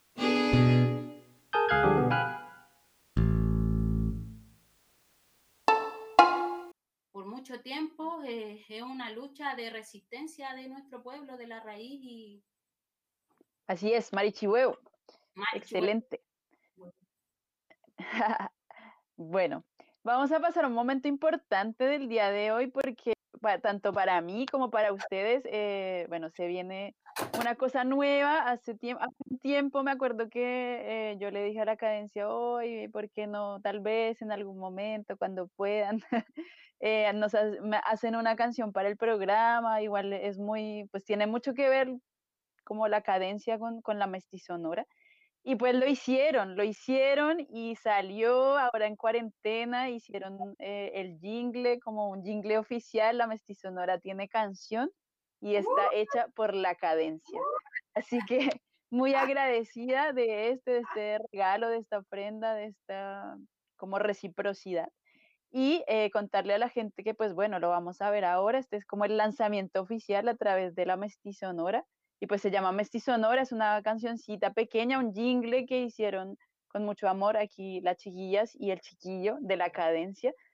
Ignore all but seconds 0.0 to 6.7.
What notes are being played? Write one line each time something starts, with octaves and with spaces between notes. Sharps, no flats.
B3 D4 G#4
B2
G#4 A#4 G#5 A5 D#6 G6
C#2 G#4 F5 F6 F#6 G#6
D3 F3 G3 D4 G4 G#4
B2 B3
F5 G5 G#5 B5 F6 F#6
A1
A4
F4 G#5